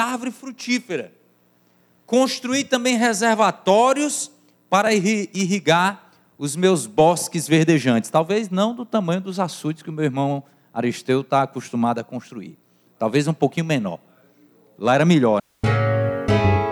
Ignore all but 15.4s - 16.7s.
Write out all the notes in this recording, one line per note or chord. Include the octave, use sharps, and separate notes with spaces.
A2 C#3 F#3 A#3 C#4
G#2 A3 C#4 E4 G#4
G2